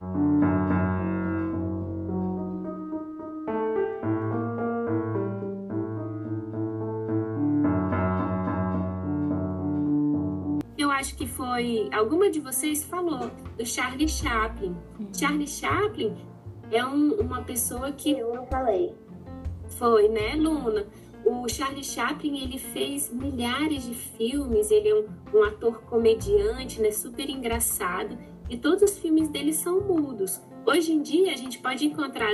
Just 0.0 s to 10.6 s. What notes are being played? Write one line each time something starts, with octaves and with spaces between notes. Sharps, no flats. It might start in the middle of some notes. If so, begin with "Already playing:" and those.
Already playing: F#2
D3
F#2
F#2
F#1
F#1
F#2
F#1
F#3
D#4
D#4
D#4
D#4
A3
G4
A2
A#3
A#3
A2
G3
G3
A2
D#4
A2
A2
A3
A2
D3
F#2
F#2
F#2
F#2
F#2
D3
F#2
D3
D3
F#2
D3